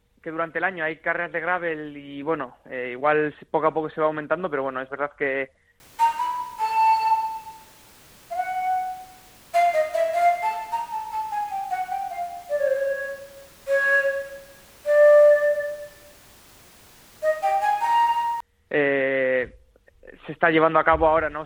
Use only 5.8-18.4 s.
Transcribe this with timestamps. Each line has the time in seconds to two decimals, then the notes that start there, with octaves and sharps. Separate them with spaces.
5.99 A#5
6.19 B5
6.59 A5
8.31 F5
8.36 F#5
9.54 F5
9.74 D#5
9.94 E5
10.14 F5
10.43 A5
10.72 A#5
10.92 A5
11.12 A5
11.32 G#5
11.51 G5
11.71 F#5
11.90 G5
12.10 F5
12.50 D5
12.59 C#5
12.67 C5
12.76 C#5
13.67 C#5
14.86 D5
17.23 D#5
17.43 G5
17.62 G#5
17.81 A#5